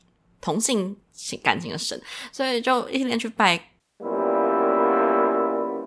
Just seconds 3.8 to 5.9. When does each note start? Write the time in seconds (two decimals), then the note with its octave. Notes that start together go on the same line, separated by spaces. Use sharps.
4.02 F#2 G3 A#3 B3 E4 F4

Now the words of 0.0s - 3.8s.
同性感情的神，所以就一天去拜。